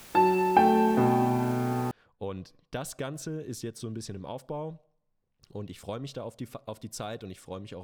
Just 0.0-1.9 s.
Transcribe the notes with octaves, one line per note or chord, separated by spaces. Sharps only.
F#3 A5
A3 G5
B2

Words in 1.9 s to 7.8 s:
Und das Ganze ist jetzt so ein bisschen im Aufbau. Und ich freue mich da auf die, auf die Zeit und ich freue mich auch